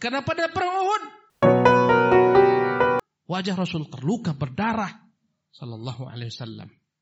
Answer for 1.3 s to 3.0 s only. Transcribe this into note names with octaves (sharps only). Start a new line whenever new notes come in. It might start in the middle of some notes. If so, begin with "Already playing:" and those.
B2 F#3 B3 C#5
B4
A#4
F#4
G4
B4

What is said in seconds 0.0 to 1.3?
Karena pada perang Uhud